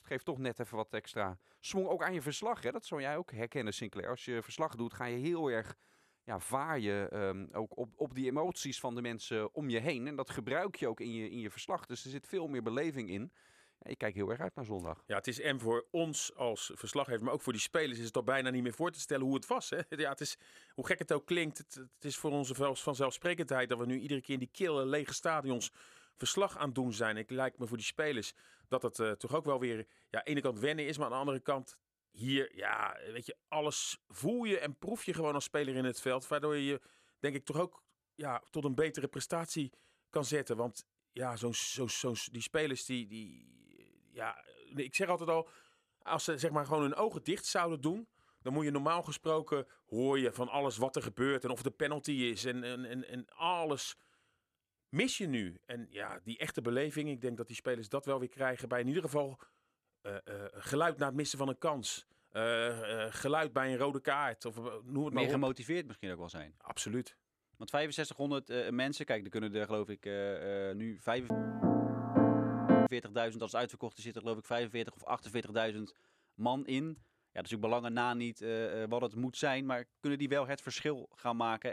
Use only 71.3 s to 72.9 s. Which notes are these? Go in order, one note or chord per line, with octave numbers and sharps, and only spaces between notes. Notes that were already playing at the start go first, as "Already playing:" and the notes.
Already playing: A#1 A#2 A3 C4
A#1 A#2 A3 C4
A#1 A#2 A3 C4
A#2 A3 C4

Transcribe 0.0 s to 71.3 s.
Het geeft toch net even wat extra swing ook aan je verslag. Hè? Dat zou jij ook herkennen, Sinclair. Als je verslag doet, ga je heel erg ja, vaar je um, ook op, op die emoties van de mensen om je heen. En dat gebruik je ook in je, in je verslag. Dus er zit veel meer beleving in. Ik kijk heel erg uit naar zondag. Ja, het is en voor ons als verslaggever, maar ook voor die spelers is het al bijna niet meer voor te stellen hoe het was. Hè? Ja, het is, hoe gek het ook klinkt, het, is voor onze vanzelfsprekendheid dat we nu iedere keer in die kille, lege stadions verslag aan het doen zijn. Ik lijkt me voor die spelers dat het uh, toch ook wel weer, ja, aan de ene kant wennen is, maar aan de andere kant hier, ja, weet je, alles voel je en proef je gewoon als speler in het veld. Waardoor je, denk ik, toch ook ja, tot een betere prestatie kan zetten. Want ja, zo'n zo, zo, die spelers die, die, ja, ik zeg altijd al, als ze zeg maar gewoon hun ogen dicht zouden doen, dan moet je normaal gesproken hoor je van alles wat er gebeurt en of de penalty is en, en, en, en alles mis je nu. En ja, die echte beleving, ik denk dat die spelers dat wel weer krijgen bij in ieder geval uh, uh, geluid na het missen van een kans. Uh, geluid bij een rode kaart. Of, noem het Meer gemotiveerd misschien ook wel zijn. Absoluut. Want 6500 uh, mensen, kijk, er kunnen er geloof ik uh, uh, nu 45.000,